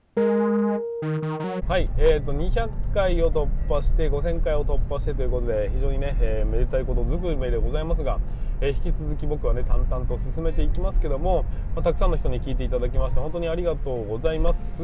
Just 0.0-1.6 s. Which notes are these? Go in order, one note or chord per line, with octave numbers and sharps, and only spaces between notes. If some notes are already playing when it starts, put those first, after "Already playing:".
G#3 A#4
D#3
D#3
D#3
F#3